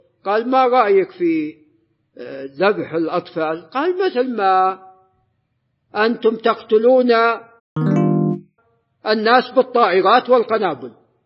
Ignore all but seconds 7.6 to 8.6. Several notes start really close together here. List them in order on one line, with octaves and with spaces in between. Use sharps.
D#3 B3 G3 D4 F4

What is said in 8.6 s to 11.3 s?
الناس بالطائرات والقنابل